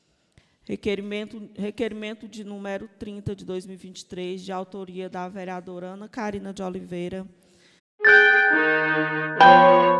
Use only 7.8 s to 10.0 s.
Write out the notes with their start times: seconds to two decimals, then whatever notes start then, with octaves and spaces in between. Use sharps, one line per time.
8.05 G#4 G5 F#6 G6 A6
8.51 D#3 D#4
9.40 F3 B3 C#5 G5 B5